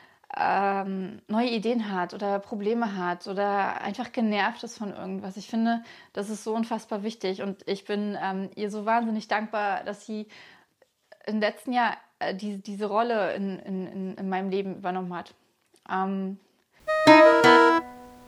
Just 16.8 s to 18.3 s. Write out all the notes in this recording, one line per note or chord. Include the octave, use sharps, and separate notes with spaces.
D#5
D#4 E4
A#4
B3 E4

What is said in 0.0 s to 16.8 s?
ähm, neue Ideen hat oder Probleme hat oder einfach genervt ist von irgendwas. Ich finde, das ist so unfassbar wichtig und ich bin ähm, ihr so wahnsinnig dankbar, dass sie im letzten Jahr äh, die, diese Rolle in, in, in meinem Leben übernommen hat. Ähm,